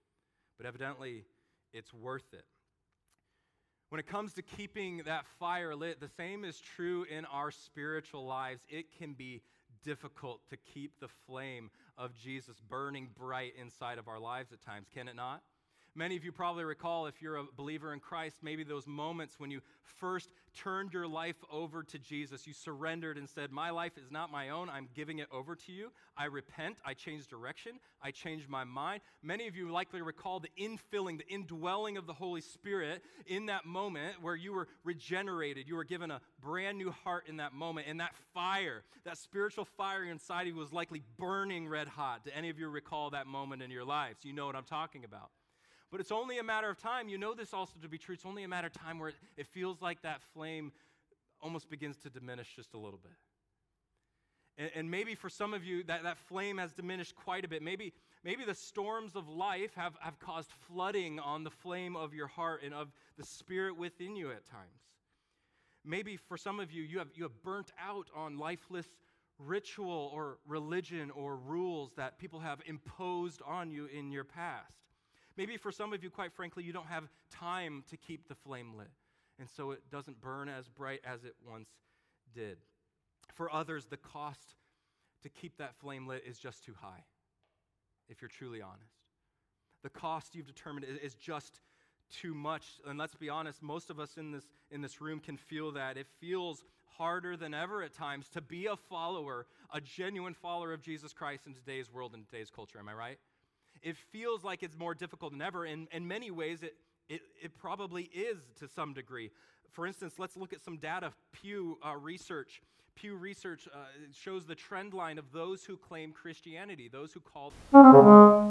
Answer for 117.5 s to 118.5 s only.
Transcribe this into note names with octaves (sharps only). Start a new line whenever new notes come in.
C#4
C4
C#3
G#3